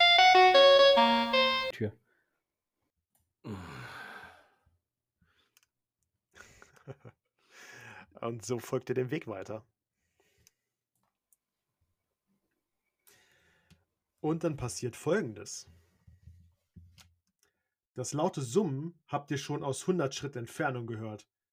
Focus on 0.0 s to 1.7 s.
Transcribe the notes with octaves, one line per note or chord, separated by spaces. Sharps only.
F5
F#5
F#4
C#5
C#5
A#3
C5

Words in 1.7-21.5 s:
Tür. Und so folgt er dem Weg weiter. Und dann passiert Folgendes. Das laute Summen habt ihr schon aus 100 Schritt Entfernung gehört,